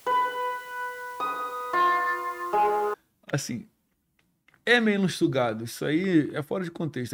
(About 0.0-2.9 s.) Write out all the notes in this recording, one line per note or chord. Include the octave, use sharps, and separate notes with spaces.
B4
D#6
F4
G#3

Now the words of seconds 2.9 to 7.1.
assim, é menos sugado. Isso aí é fora de contexto.